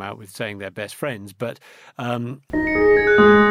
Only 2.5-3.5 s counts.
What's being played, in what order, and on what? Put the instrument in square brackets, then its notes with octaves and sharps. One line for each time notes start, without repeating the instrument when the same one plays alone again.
[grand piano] D#4 [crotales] A#6
[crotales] C#7
[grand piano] G#4
[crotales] A#6
[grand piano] G#4 [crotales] G#6
[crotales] F#6
[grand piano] G#3 [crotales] D#6